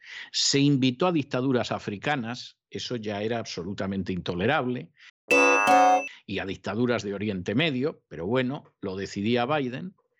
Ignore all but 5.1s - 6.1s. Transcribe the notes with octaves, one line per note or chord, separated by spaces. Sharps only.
G#2 C#4 F4 B4 E7
C#4 C5 F#5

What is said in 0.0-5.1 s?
Se invitó a dictaduras africanas, eso ya era absolutamente intolerable,